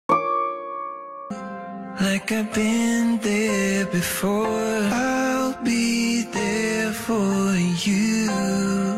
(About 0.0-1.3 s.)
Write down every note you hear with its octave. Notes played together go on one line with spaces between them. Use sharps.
C#5 D6